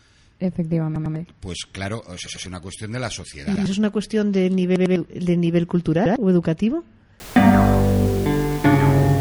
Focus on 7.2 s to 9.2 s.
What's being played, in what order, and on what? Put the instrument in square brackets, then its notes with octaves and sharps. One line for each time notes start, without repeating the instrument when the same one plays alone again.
[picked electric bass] G2 G3 B3 [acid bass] A#3
[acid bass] G1
[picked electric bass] D3
[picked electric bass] G1 C#3 [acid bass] D4
[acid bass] F#1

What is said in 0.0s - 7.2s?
Efectivamente. Pues claro, eso es una cuestión de la sociedad. ¿Eso es una cuestión de nivel, de nivel cultural o educativo?